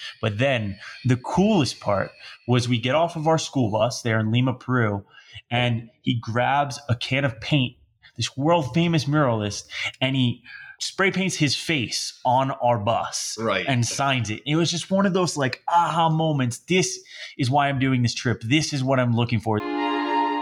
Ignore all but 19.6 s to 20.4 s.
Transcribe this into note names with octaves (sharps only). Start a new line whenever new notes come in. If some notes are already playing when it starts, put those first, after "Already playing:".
Already playing: D4 F4 G#4
A#5
A#5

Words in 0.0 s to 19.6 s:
but then the coolest part was we get off of our school bus there in Lima, Peru, and he grabs a can of paint, this world famous muralist, and he spray paints his face on our bus Right. and signs it. It was just one of those like aha moments. This is why I'm doing this trip. This is what I'm looking for.